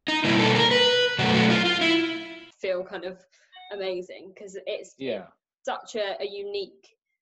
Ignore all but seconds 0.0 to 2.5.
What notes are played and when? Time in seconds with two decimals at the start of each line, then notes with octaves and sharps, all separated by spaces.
0.08 D#4
0.24 B2 G3 A#3 E4
0.39 A4
0.55 A#4
0.71 B4
1.18 B2 F#3 A3 F#4
1.35 F#4
1.50 F4
1.65 F4
1.81 E4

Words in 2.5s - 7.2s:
feel kind of amazing because it's yeah such a, a unique